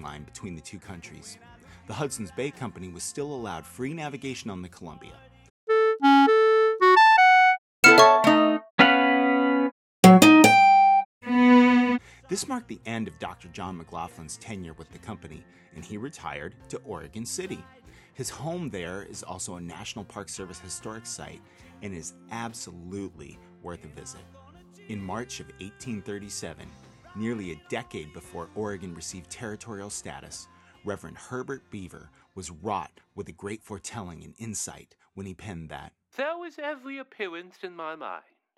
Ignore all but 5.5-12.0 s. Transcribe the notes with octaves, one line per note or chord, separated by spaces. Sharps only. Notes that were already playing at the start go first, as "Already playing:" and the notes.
A4
C#4
A4
F#4
A5
F#5
B3 E4 A4 F6 C#7 E7
A4 C#5 E5 C#6
A3 D#4
B3 C#4 B4 F5 F#5
F#3
D#4
G5
B3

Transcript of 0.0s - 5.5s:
line between the two countries. The Hudson's Bay Company was still allowed free navigation on the Columbia.